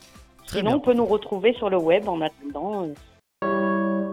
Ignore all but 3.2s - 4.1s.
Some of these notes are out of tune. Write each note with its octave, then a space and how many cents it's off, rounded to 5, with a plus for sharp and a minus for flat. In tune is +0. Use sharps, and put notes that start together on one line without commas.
G3 +0 E4 +0 C#5 +0